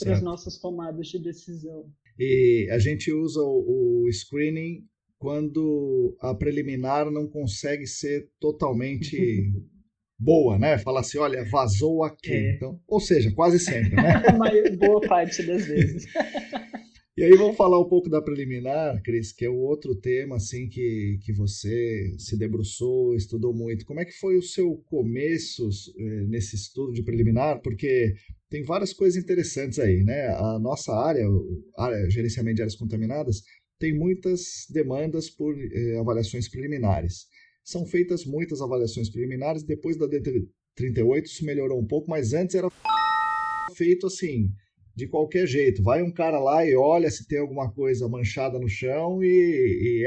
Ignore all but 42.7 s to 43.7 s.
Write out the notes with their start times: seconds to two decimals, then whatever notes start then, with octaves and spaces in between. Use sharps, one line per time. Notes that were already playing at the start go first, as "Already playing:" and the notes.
42.85 A5
42.89 E6
42.93 D#6
42.97 A#6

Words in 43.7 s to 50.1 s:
feito assim, de qualquer jeito. Vai um cara lá e olha se tem alguma coisa manchada no chão e, e,